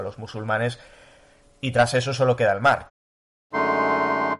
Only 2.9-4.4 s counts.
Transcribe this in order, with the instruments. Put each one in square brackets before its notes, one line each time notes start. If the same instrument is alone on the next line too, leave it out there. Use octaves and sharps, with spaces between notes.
[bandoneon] F#2 D3 G#3 A3 D#4 C6